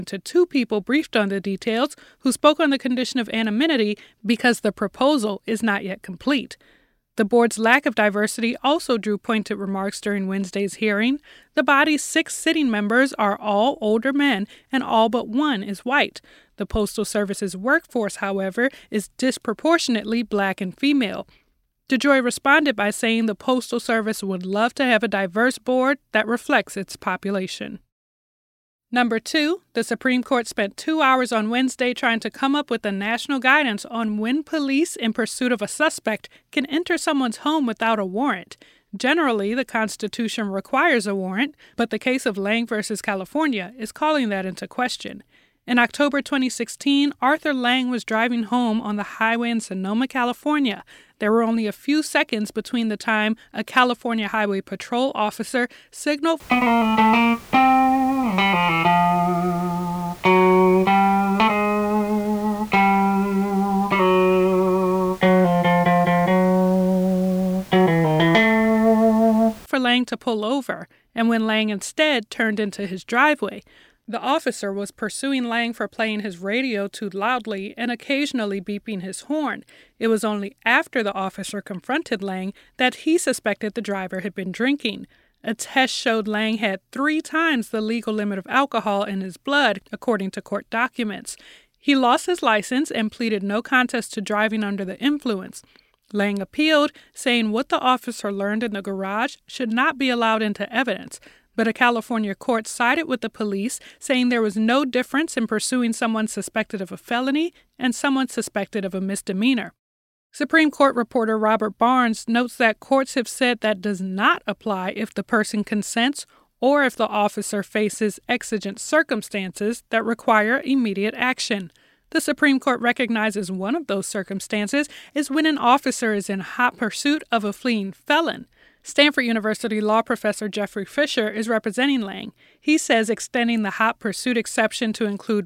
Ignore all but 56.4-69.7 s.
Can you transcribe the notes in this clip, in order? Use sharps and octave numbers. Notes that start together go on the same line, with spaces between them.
B3
B3
A#3
A3
A3
A#3
C4
F#3
G3
F3
E3
F3
F#3
G3
A3
G#3
G3
G3
F#3
F#3
F3
F3
F3
F3
F#3
F#3
E3
D#3
E3
A3